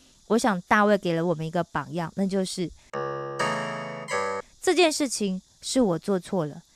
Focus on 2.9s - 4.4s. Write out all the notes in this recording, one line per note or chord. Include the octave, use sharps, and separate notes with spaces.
C#2
C#3 E3 A3 B3 D#4 E4
G2 C#5 B5 C6